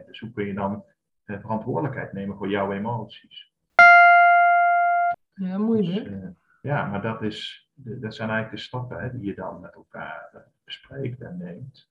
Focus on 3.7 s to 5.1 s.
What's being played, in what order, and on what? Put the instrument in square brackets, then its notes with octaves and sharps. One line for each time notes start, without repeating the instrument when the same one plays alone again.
[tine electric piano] F5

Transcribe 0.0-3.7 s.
Dus hoe kun je dan uh, verantwoordelijkheid nemen voor jouw emoties?